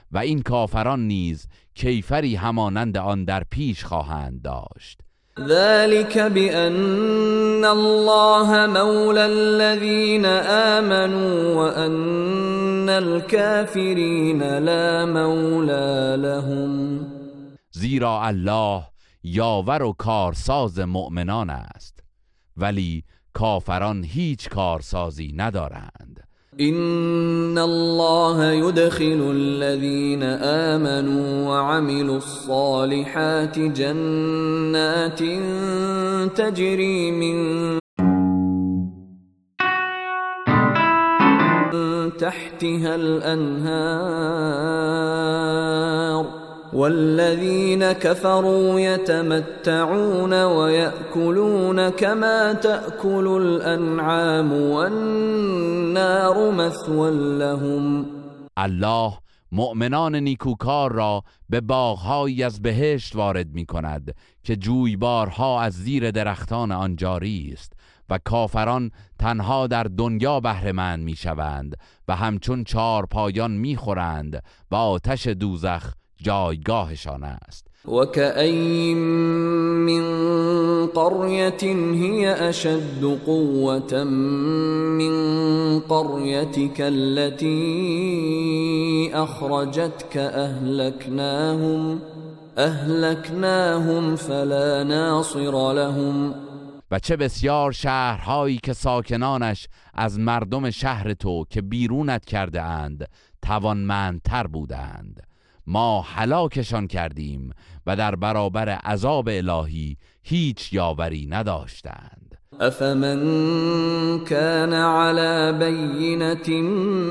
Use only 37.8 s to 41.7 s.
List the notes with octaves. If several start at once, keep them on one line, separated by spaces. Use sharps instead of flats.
F#2
F#4
B2 D3 G3 G#3
E4
G#3 B3 C#4 F#4 A4 C5
D#3 F3 G#3 C4 D4 E4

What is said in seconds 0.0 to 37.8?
و این کافران نیز کیفری همانند آن در پیش خواهند داشت. ذلك بأن الله مولى الذين آمنوا وأن الكافرين لا مولى لهم. زیرا الله یاور و کارساز مؤمنان است. ولی کافران هیچ کارسازی ندارند. ان الله يدخل الذين امنوا وعملوا الصالحات جنات تجري من